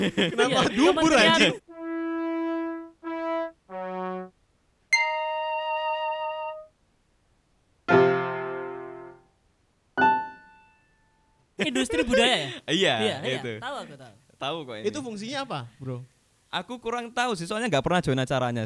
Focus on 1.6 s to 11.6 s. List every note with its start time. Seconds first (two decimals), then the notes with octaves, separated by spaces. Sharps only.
1.71 E4
3.05 E4
3.71 F#3
4.93 D#5 A#5 C7
7.88 C3 F3 F4
9.98 A5 F#6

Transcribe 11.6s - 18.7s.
Industri Budaya ya? iya iya, itu tahu aku tahu. tahu kok ini Itu fungsinya apa, Bro? Aku kurang tahu sih, soalnya nggak pernah join acaranya.